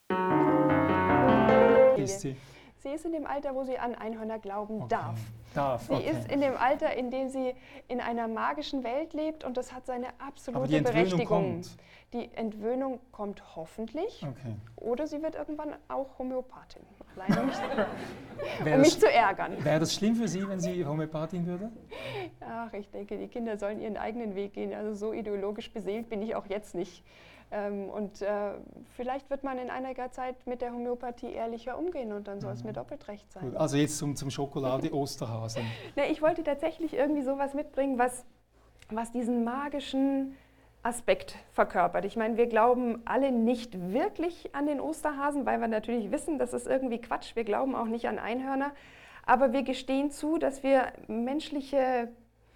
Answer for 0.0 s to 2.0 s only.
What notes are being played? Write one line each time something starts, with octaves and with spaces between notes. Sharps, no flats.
F#3
D3 D#4
F#4
C4 D#4
F#2
F#3
C2 D4
C4
A3
G4
C4 A4
A#4
C4
C5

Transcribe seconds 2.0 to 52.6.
Wie alt ist sie? Sie ist in dem Alter, wo sie an Einhörner glauben okay. darf. Darf, Sie okay. ist in dem Alter, in dem sie in einer magischen Welt lebt und das hat seine absolute Aber die Berechtigung. Kommt. Die Entwöhnung kommt hoffentlich. Okay. Oder sie wird irgendwann auch Homöopathin. Leider nicht. um mich zu ärgern. Wäre das schlimm für Sie, wenn sie Homöopathin würde? Ach, ich denke, die Kinder sollen ihren eigenen Weg gehen. Also so ideologisch beseelt bin ich auch jetzt nicht. Ähm, und äh, vielleicht wird man in einiger Zeit mit der Homöopathie ehrlicher umgehen und dann soll es mhm. mit doppelt recht sein. Gut, also jetzt zum, zum Schokolade-Osterhasen. ne, ich wollte tatsächlich irgendwie sowas mitbringen, was, was diesen magischen Aspekt verkörpert. Ich meine, wir glauben alle nicht wirklich an den Osterhasen, weil wir natürlich wissen, das ist irgendwie Quatsch. Wir glauben auch nicht an Einhörner. Aber wir gestehen zu, dass wir menschliche